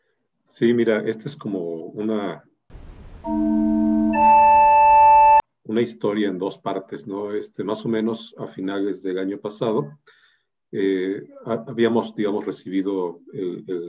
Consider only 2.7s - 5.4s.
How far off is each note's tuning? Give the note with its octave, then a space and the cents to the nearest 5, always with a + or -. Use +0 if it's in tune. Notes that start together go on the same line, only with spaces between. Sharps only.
A3 +0 D#4 -20
D5 -5 A5 +0